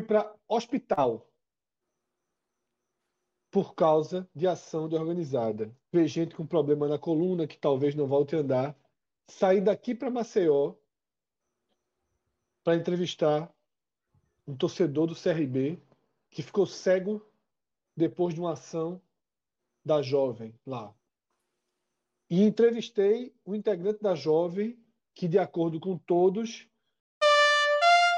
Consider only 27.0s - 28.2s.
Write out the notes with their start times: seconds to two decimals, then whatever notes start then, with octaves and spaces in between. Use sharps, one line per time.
27.22 D5
27.82 F5